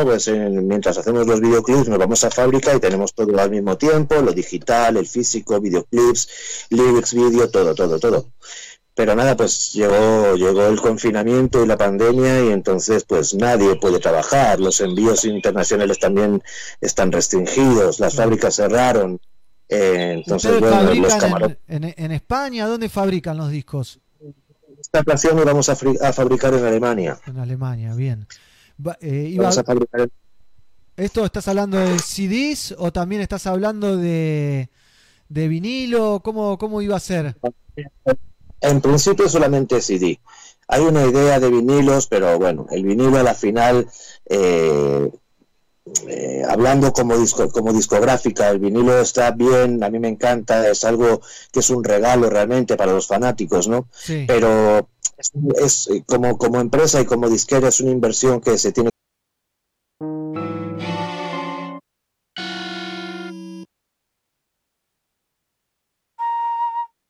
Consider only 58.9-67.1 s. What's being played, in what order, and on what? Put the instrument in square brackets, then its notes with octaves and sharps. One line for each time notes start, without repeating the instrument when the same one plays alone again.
[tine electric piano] D#3 D#4
[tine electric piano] G#2 E3 E6 [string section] F#3
[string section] F3 D4 F#4
[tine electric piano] C#4 C6
[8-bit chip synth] F#3 E4 [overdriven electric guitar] F4 F#5
[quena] A#5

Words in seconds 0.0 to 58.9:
Pues en, mientras hacemos los videoclips nos vamos a fábrica y tenemos todo al mismo tiempo, lo digital, el físico, videoclips, lyrics, video, todo, todo, todo pero nada, pues llegó, llegó el confinamiento y la pandemia y entonces pues nadie puede trabajar, los envíos internacionales también están restringidos, las fábricas cerraron, eh, entonces bueno, los camarotes... En, en, en, España, ¿dónde fabrican los discos? Esta ocasión lo vamos a, a, fabricar en Alemania. En Alemania, bien. Va, eh, iba... Vamos a fabricar en... ¿Esto estás hablando de CDs o también estás hablando de, de vinilo? ¿Cómo, ¿Cómo iba a ser? En principio solamente CD. Hay una idea de vinilos, pero bueno, el vinilo a la final, eh, eh, hablando como, disco, como discográfica, el vinilo está bien, a mí me encanta, es algo que es un regalo realmente para los fanáticos, ¿no? Sí. Pero es, es, como, como empresa y como disquera es una inversión que se tiene